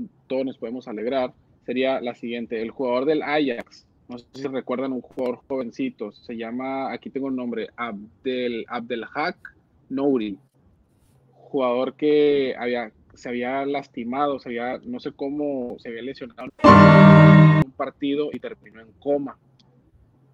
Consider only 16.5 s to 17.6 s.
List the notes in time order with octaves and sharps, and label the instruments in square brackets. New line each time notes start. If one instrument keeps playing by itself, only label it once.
[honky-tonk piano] G2 D4 [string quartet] D#3 D#4 [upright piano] D5 C6 C#6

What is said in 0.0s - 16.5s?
todos nos podemos alegrar. Sería la siguiente: el jugador del Ajax. No sé si recuerdan un jugador jovencito. Se llama, aquí tengo el nombre, Abdel, Abdelhak Nouri. Jugador que había, se había lastimado, se había, no sé cómo, se había lesionado en